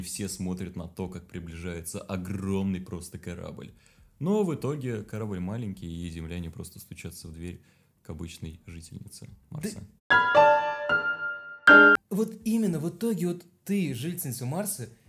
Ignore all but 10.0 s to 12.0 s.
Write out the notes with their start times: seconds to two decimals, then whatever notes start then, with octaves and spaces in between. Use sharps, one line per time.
10.10 B5 F6 G#6
10.35 D5 A5
10.89 F6
11.67 G#3 D4 F6 G6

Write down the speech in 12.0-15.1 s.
вот именно, в итоге вот ты жительница Марса,